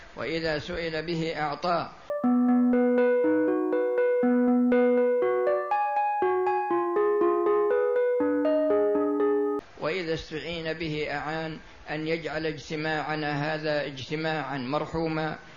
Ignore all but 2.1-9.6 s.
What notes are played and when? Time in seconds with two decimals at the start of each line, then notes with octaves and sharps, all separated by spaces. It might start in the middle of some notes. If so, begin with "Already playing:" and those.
Already playing: D5
2.24 B3
2.49 B3
2.73 B4
2.98 B4
3.24 D#4
3.48 F#4
3.72 B4
3.98 B4
4.23 B3
4.48 B3
4.72 B4
4.97 B4
5.22 F#4
5.47 D5
5.71 G#5
5.96 G#5
6.22 F#4
6.47 G#5
6.71 F4
6.96 G#4
7.21 F4
7.46 G#4
7.70 B4
7.96 B4
8.20 D4
8.45 D#5
8.70 G#4
8.95 D4
9.20 G#4